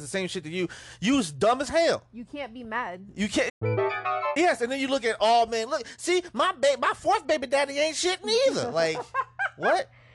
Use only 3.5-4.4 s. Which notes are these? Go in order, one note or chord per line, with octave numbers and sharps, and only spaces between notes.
A2 A4 B4 D7
G4 D#5 E5 A5 C#6
F#5 G#5 D#6 A6 D7
D#5 F5 F#5 C#6 D#6 E6
D5 A5 C6 E6 C#7